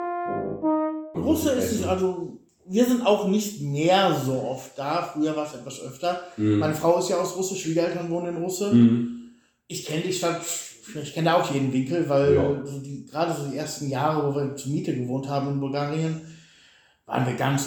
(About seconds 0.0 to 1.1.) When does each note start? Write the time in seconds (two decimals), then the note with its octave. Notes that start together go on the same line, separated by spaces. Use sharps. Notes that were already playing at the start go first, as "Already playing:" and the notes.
Already playing: F4
0.26 G#1 G2 E3
0.63 D#4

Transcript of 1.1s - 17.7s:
man Russe ist nicht, also wir sind auch nicht mehr so oft da. Früher war es etwas öfter. Mhm. Meine Frau ist ja aus Russe, Schwiegereltern wohnen in Russe. Mhm. Ich kenne die Stadt, ich kenne da auch jeden Winkel, weil Ja. so die, gerade so die ersten Jahre, wo wir zur Miete gewohnt haben in Bulgarien, waren wir ganz